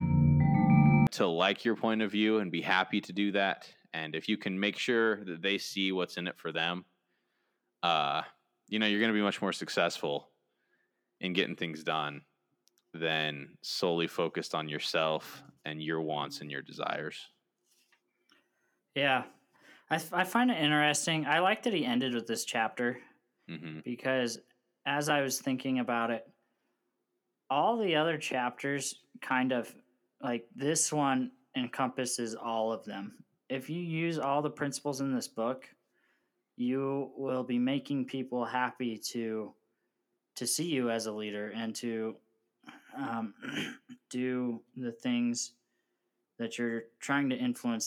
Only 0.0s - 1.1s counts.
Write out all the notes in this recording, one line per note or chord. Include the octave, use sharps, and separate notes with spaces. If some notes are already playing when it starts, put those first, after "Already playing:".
Already playing: F2 D3 A#3
F1
F2
F2 G3
D3 A3
F3 A#3
F3 A#3